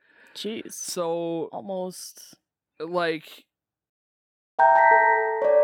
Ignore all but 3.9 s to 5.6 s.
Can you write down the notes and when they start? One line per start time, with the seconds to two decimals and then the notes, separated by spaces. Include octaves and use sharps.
4.59 E5 G5 A#5 G6
4.75 A5 A#5 A#6 B6
4.91 A4
5.42 C#5 D5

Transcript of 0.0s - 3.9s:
Jeez. So Almost. like